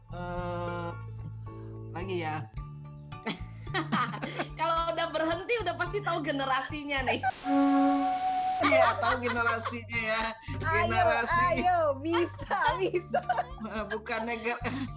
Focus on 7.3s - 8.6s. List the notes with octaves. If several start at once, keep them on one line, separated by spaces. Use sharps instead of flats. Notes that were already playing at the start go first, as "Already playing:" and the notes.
C#4 F#5